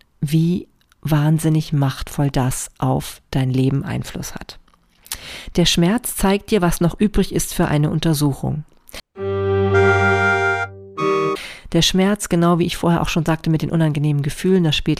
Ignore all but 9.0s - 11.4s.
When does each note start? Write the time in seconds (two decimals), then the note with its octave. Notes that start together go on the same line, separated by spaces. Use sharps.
9.18 G2 G3 G4
9.74 A#4 F5 G5
10.98 D#3 G3 C#6 D#6